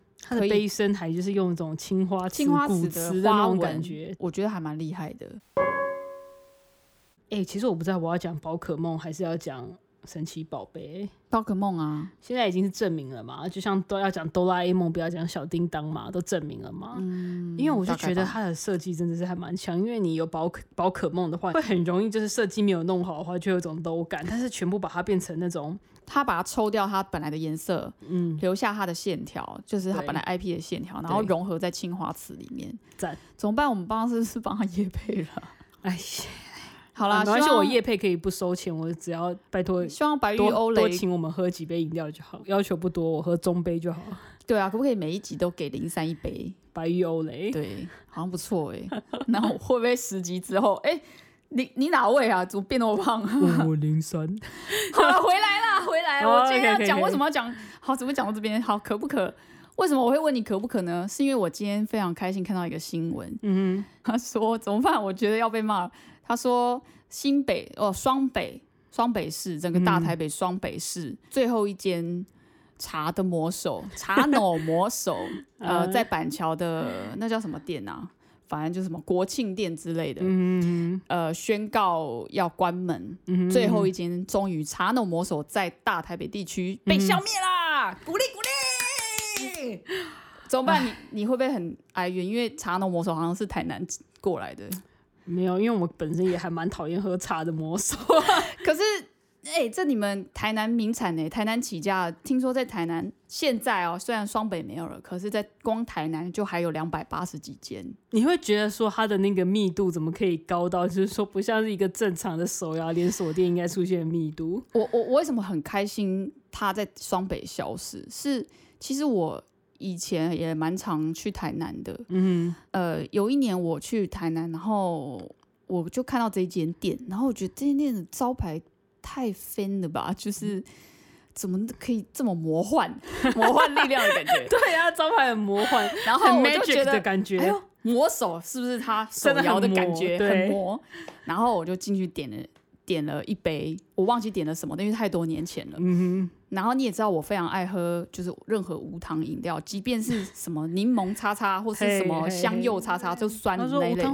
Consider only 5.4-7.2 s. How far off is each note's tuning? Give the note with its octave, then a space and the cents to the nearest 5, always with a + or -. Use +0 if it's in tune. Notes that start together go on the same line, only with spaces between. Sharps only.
C#5 +0 C6 -25